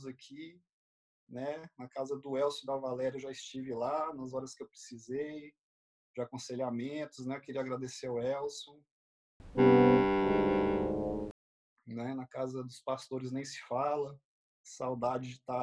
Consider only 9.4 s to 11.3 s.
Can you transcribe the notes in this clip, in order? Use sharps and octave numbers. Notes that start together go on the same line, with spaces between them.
G2 C3 B3
D2 G#2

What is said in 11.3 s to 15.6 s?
né? Na casa dos pastores nem se fala, saudade de estar